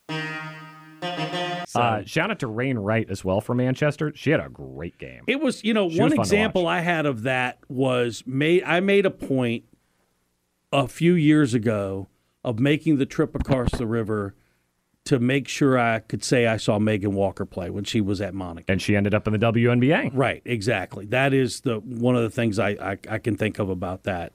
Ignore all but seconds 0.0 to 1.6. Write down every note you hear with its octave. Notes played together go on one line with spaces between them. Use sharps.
D#3
F3
D#3
F3